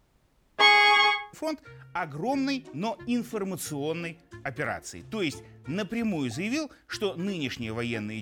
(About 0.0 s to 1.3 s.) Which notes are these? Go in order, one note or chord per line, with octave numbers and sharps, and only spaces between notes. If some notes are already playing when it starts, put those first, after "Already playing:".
G#4 C#6